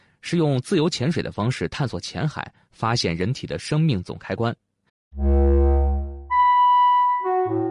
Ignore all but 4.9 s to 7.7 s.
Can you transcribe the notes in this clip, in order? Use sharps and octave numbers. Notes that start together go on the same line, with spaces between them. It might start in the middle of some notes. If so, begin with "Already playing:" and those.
C#2
B5
F#4
A2